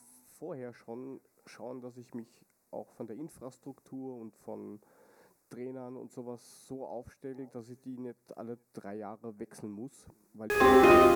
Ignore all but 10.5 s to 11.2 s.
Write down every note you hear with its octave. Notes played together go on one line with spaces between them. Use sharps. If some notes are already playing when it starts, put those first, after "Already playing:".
Already playing: G#4
C4 G4
F4 D#5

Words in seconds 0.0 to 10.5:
vorher schon schauen, dass ich mich auch von der Infrastruktur und von Trainern und sowas so aufstelle, dass ich die nicht alle drei Jahre wechseln muss, weil